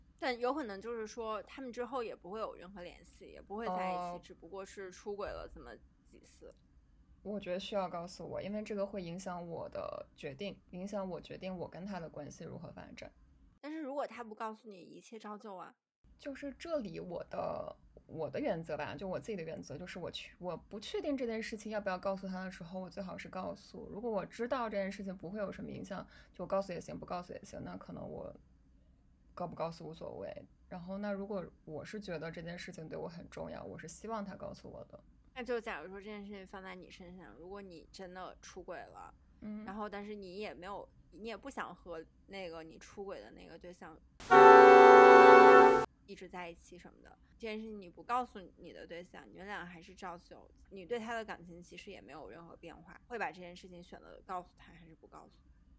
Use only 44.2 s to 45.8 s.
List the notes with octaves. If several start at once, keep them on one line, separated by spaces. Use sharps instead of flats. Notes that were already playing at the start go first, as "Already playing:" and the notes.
C#3 B3 F#4 G4 A4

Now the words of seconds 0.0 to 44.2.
但有可能就是说，他们之后也不会有任何联系，也不会在一起，只不过是出轨了这么几次。我觉得需要告诉我，因为这个会影响我的决定，影响我决定我跟他的关系如何发展。但是如果他不告诉你，一切照旧啊。就是这里我的我的原则吧，就我自己的原则，就是我去我不确定这件事情要不要告诉他的时候，我最好是告诉。如果我知道这件事情不会有什么影响，就告诉也行，不告诉也行，那可能我。告不告诉无所谓，然后那如果我是觉得这件事情对我很重要，我是希望他告诉我的。那就假如说这件事情放在你身上，如果你真的出轨了，嗯，然后但是你也没有，你也不想和那个你出轨的那个对象